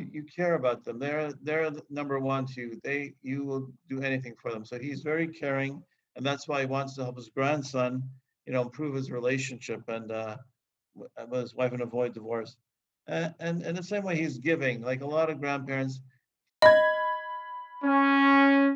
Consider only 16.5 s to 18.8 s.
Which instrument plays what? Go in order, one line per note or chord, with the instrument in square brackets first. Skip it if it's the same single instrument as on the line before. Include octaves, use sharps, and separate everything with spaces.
[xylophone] D#5 [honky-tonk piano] B5 G#6
[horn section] C#4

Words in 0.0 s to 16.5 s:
you, you care about them. They're, they're number one to you. They, you will do anything for them. So he's very caring. And that's why he wants to help his grandson, you know, improve his relationship and, uh, with his wife and avoid divorce. And, and in the same way, he's giving, like a lot of grandparents,